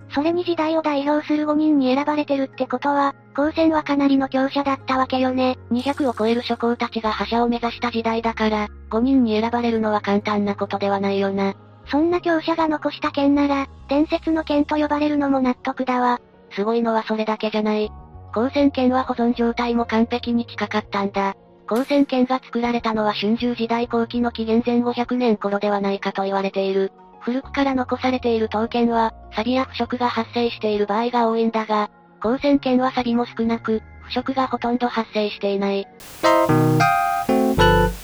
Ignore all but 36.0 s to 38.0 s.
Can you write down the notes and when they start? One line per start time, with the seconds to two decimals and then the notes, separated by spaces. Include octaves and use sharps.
36.23 E4 C5 D#5 E5 A#5 C6
36.49 B2 D#3
36.80 F5 G5 D#6
37.29 A3 C4 F#4
37.57 G1 F3 A4 B4 A5 F#6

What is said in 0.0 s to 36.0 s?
それに時代を代表する5人に選ばれてるってことは、光線はかなりの強者だったわけよね。200を超える諸侯たちが覇者を目指した時代だから、5人に選ばれるのは簡単なことではないよな。そんな強者が残した剣なら、伝説の剣と呼ばれるのも納得だわ。すごいのはそれだけじゃない。光線剣は保存状態も完璧に近かったんだ。光線剣が作られたのは春秋時代後期の紀元前500年頃ではないかと言われている。古くから残されている刀剣は、錆や腐食が発生している場合が多いんだが、光線剣は錆も少なく、腐食がほとんど発生していない。